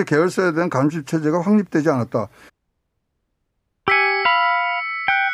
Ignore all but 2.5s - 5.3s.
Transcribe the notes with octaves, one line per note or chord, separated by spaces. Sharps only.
G4 G#5 E6 B6 C#7
F5 B5
G5 F#6 C#7